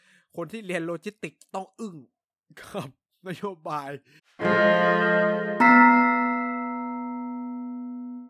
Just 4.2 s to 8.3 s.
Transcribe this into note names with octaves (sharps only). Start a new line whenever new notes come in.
F3 G#3 A4 D#5
B3 A#5 E6 B6 C7